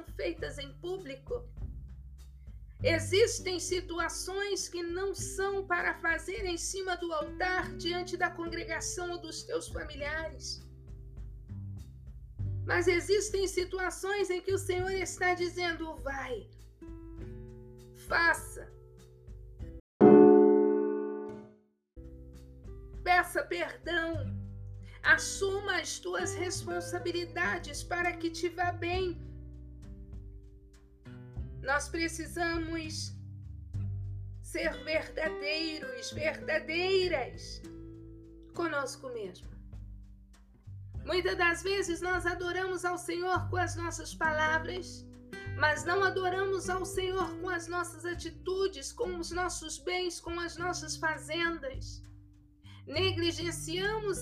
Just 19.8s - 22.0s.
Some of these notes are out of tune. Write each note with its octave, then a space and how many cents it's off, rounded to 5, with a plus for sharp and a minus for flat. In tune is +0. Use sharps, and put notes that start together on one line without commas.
G#3 +35 D4 +0 F#4 -30